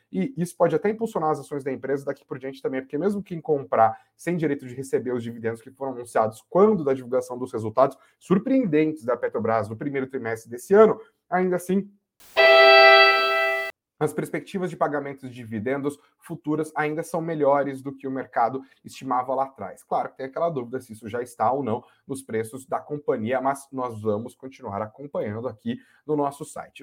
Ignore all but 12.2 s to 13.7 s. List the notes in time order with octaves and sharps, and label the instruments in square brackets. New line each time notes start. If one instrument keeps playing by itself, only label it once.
[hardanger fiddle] G4 E5